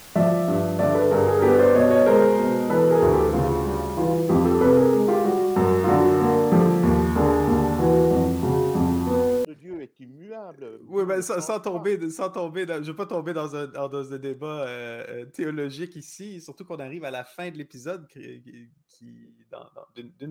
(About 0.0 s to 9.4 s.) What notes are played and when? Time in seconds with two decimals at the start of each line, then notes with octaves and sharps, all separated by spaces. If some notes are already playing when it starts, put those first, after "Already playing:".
0.16 F3 D5 E5
0.48 G2
0.79 D3 D5 E5
0.95 A4 B4
1.11 G2 G#4 A#4
1.26 G#4 A#4
1.39 A#4
1.42 B3 G4 A4
1.59 C5 D5
1.75 B2 C#5 D#5
1.91 C#5 D#5
2.06 G#3 A#4 C5
2.38 B2
2.70 E3 A4 B4
2.91 G#4 A#4
3.02 D2
3.13 G4 A4
3.33 C#3 F4
3.65 G3
3.97 E3 F4
4.29 F2 F4 G4
4.45 G4 A4
4.61 C3 A4 B4
4.76 G#4 A#4
4.93 G#3
5.08 F4 G4
5.24 G3 F#4
5.56 F#2
5.84 F4
5.88 D3 F#4
6.20 A#3
6.52 F3 G4 A4
6.83 D#2
7.15 D3 G#4 A#4
7.47 D#2
7.79 E3 F#4
8.11 F2
8.43 C#3 F#4
8.75 F2
9.06 B3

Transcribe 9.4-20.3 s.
de Dieu est immuable. Oui, mais sans, tomber, sans tomber je ne veux pas tomber dans un, dans un débat euh, euh, théologique ici, surtout qu'on arrive à la fin de l'épisode, qui, qui d'une